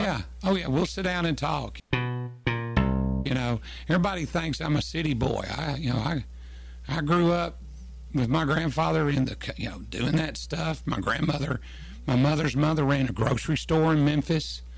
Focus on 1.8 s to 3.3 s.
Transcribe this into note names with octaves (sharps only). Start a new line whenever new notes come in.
B2
A#2
C2